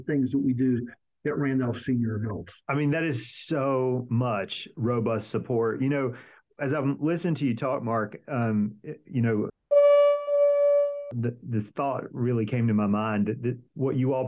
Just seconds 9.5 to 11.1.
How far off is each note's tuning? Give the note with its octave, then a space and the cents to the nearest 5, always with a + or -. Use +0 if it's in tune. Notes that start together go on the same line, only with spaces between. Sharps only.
D5 -30
D5 -35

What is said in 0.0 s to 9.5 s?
the things that we do at Randolph Senior Adults. I mean, that is so much robust support. You know, as I've listened to you talk, Mark, um, you know,